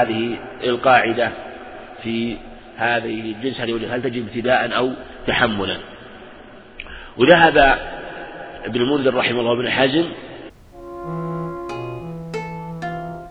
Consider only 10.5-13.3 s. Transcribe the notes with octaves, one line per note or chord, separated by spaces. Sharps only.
C#4 F4
E3
B2 G#4
E3
A4
B1 C3 F4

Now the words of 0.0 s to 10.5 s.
هذه القاعدة في هذه الجنس هل تجب ابتداء أو تحملا؟ وذهب ابن المنذر رحمه الله بن حزم